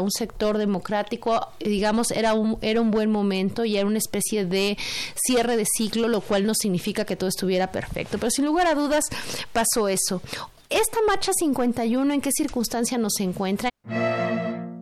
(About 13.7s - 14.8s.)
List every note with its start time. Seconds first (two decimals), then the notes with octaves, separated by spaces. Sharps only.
13.88 A#2 F3 A#3 E5